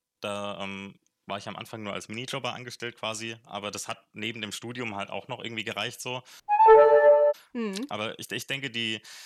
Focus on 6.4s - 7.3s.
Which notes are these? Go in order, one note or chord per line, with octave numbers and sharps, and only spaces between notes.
G#5
A5
A4
D5